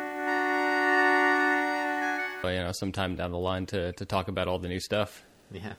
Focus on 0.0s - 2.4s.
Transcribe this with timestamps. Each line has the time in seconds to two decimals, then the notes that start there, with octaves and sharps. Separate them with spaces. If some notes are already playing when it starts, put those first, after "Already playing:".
Already playing: D4 F#4
0.27 A#5
2.01 G#5
2.18 F#5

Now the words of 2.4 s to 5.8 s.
uh, you know, sometime down the line to to talk about all the new stuff. Yeah.